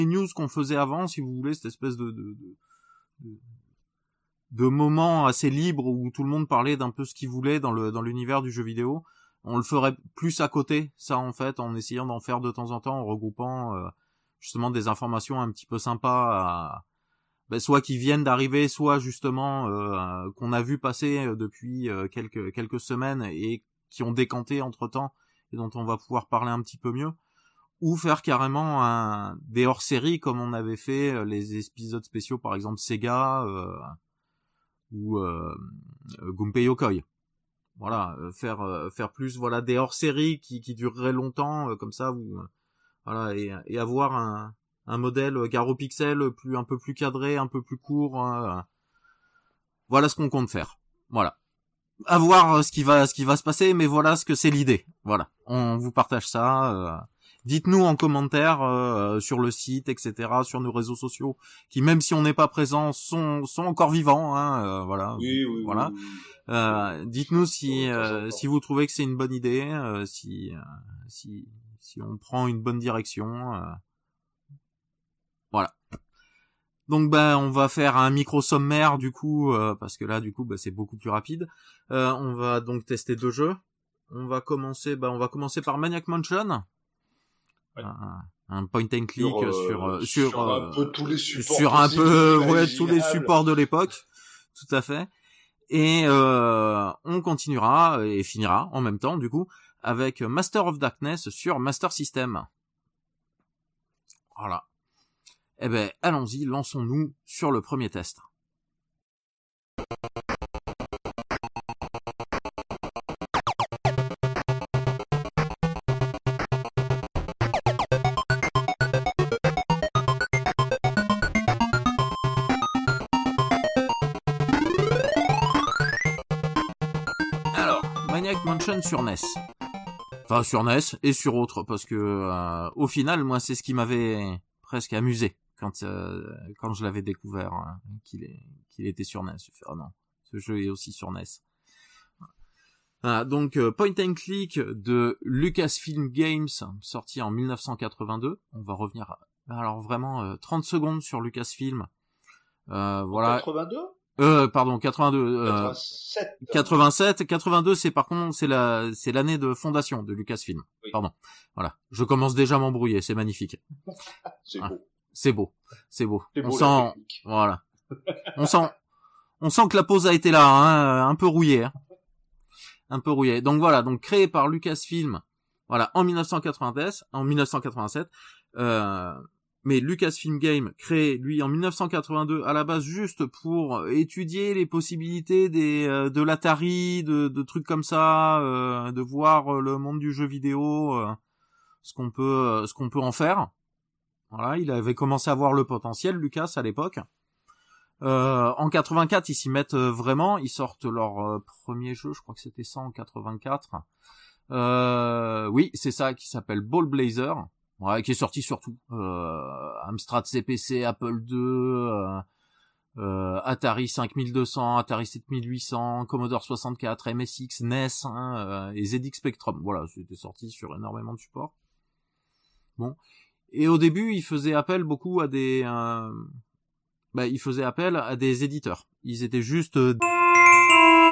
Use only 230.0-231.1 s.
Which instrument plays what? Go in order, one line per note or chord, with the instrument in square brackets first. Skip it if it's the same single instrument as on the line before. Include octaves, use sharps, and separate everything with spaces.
[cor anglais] F4 [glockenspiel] E7
[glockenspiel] C7
D7
E7
[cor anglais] E4 [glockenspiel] F7